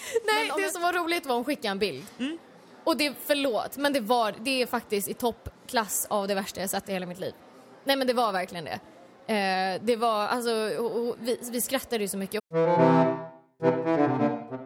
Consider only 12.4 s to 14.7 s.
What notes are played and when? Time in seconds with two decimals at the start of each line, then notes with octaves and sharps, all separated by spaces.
12.53 E3
12.64 F3
12.76 C3 E3
13.62 C3 E3
13.85 E3
13.95 D3
14.06 C3
14.16 A#2 D3
14.50 C3